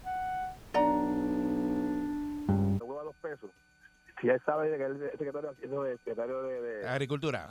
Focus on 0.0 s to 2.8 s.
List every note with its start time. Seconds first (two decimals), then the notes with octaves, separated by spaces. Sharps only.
0.05 F#5
0.74 B1 D4 D5 F#5 A#5
2.49 C#2 G2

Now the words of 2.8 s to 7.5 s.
huevo a dos pesos. Si él sabe que él es secretario, haciendo de, secretario de, de, Agricultura.